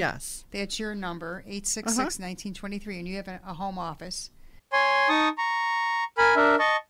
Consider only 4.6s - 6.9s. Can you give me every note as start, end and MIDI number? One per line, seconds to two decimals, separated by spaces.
4.73 5.08 73
4.73 5.08 80
4.73 5.08 84
5.09 5.29 63
5.09 5.29 81
5.09 5.29 85
5.09 5.29 87
5.38 6.04 82
5.38 6.04 85
6.18 6.35 70
6.18 6.35 80
6.18 6.35 83
6.36 6.56 62
6.36 6.56 70
6.36 6.56 76
6.59 6.76 75
6.59 6.76 81
6.59 6.76 85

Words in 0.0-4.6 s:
Yes. That's your number, 866 1923, and you have a, a home office.